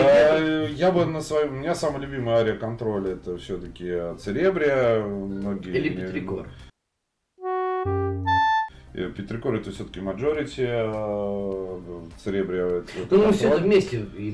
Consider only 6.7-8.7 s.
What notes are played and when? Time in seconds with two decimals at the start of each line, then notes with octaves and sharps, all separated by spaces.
7.40 F#4
7.85 F#2 G4
8.27 A5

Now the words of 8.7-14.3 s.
Петрикор это все-таки majority, Церебрия это Ну, все это вместе.